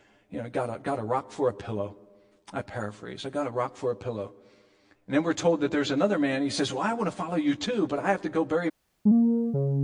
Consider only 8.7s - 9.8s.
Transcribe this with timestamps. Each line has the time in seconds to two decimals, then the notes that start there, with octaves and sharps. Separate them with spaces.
9.05 G#3
9.11 A#3
9.54 C#3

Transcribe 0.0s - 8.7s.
You know, got a, got a rock for a pillow. I paraphrase. I got a rock for a pillow. And then we're told that there's another man. He says, Well, I want to follow you too, but I have to go bury